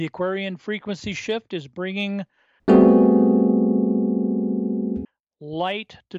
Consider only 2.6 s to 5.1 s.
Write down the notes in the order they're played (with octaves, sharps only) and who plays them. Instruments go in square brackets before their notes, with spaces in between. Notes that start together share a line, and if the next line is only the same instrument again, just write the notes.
[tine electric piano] G3 A3 B3 C4 F#4 G#4